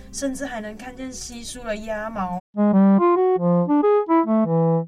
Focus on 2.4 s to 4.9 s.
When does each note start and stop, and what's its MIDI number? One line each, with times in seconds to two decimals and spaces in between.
2.57 2.71 56
2.73 2.95 55
3.00 3.11 65
3.16 3.37 66
3.38 3.62 53
3.68 3.81 62
3.83 3.99 68
4.09 4.21 64
4.26 4.44 57
4.46 4.78 52